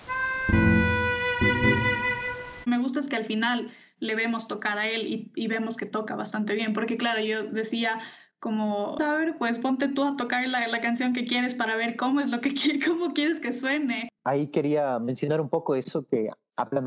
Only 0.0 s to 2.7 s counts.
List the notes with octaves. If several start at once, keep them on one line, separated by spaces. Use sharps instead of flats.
C5
G#2
F2 A2 B4
G#2 B2
A2 C3